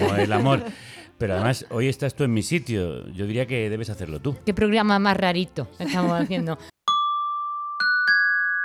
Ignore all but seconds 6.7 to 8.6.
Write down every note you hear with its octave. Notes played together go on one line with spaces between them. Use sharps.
D6
F#6
G#6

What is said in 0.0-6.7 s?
como el amor. Pero además, hoy estás tú en mi sitio. Yo diría que debes hacerlo tú. Qué programa más rarito estamos haciendo.